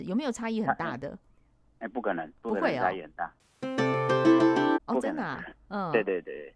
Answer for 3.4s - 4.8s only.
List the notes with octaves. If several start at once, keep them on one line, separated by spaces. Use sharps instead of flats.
C4
C3 A4 D5
C3
C4 G4 C5
C3 E4 A4
C4 E4 A4
C4 D4 G4